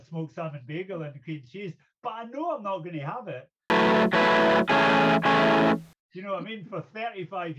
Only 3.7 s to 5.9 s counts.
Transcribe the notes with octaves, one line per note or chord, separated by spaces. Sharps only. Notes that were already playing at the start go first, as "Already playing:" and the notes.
Already playing: F#3 A3 E4 B4
F#3 A3 E4 B4
E3 A3 C#4 E4 G#4
E3 A3 C#4 E4 G#4